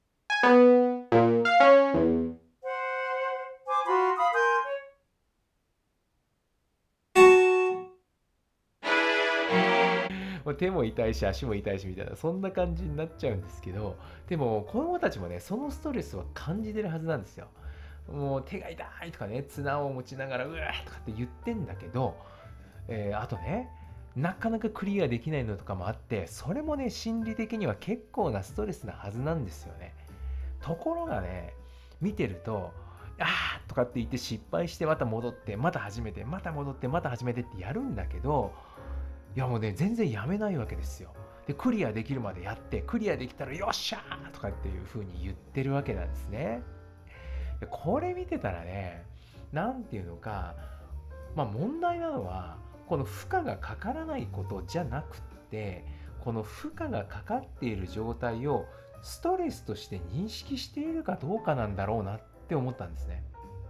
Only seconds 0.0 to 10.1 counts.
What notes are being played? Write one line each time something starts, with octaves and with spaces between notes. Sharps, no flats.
G#5
B3
A#2
F5
C#4
E2
C5 F#5
C5 G#5 D6
F4 F#4 B5 C6
F5 B5 D#6
A#4 G#5 C6 G6
C#5
F#4 A5 A#5 C#6
D4 E4 G#4 B4
F#3 A#3 C#4 E4 G4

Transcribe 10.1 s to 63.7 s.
もう手も痛いし足も痛いしみたいな、そんな感じになっちゃうんですけど、でも子供たちもね、そのストレスは感じてるはずなんですよ。もう手が痛いとかね、綱を持ちながらうわーとかって言ってんだけど、えー、あとね、なかなかクリアできないのとかもあって、それもね、心理的には結構なストレスなはずなんですよね。ところがね、見てると、あーとかって言って失敗してまた戻って、また始めて、また戻って、また始めてってやるんだけど、いやもうね、全然やめないわけですよ。で、クリアできるまでやって、クリアできたらよっしゃーとかっていう風に言ってるわけなんですね。これ見てたらね何て言うのかまあ問題なのはこの負荷がかからないことじゃなくってこの負荷がかかっている状態をストレスとして認識しているかどうかなんだろうなって思ったんですね。